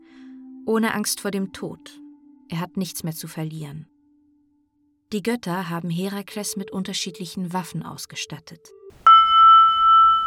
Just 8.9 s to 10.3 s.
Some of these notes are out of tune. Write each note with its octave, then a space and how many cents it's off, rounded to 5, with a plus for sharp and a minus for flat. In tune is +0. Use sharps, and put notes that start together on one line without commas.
E6 +10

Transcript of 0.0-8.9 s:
Ohne Angst vor dem Tod. Er hat nichts mehr zu verlieren. Die Götter haben Herakles mit unterschiedlichen Waffen ausgestattet.